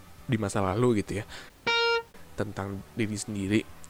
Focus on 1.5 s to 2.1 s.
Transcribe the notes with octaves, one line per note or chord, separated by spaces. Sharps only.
A#4